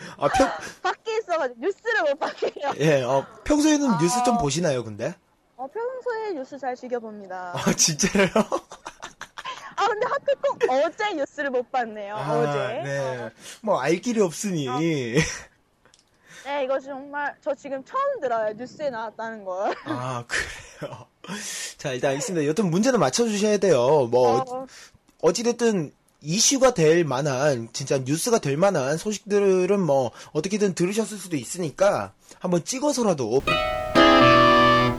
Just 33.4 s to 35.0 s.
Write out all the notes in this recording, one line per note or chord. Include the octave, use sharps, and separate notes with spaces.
D#5 E5 F#5
C4 D4 E4 G#4
B2 D5